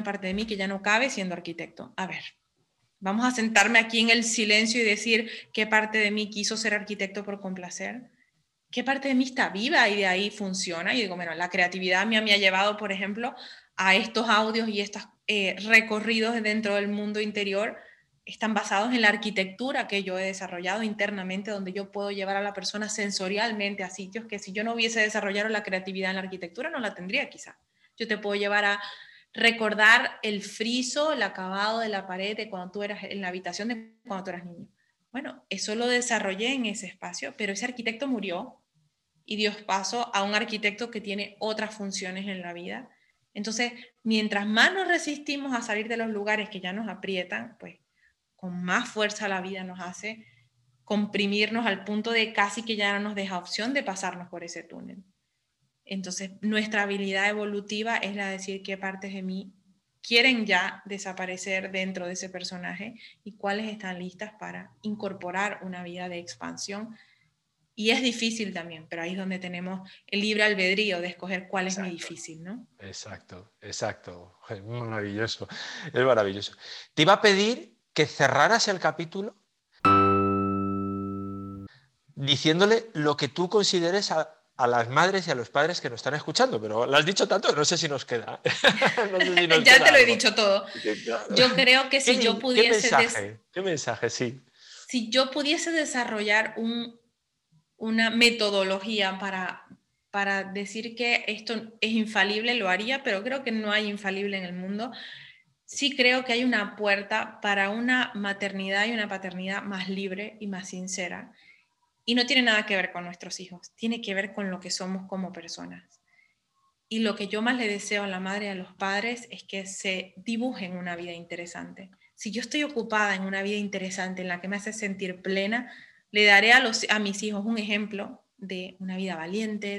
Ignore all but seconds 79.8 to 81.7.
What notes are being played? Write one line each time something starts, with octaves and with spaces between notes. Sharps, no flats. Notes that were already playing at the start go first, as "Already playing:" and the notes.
G2 G4 E6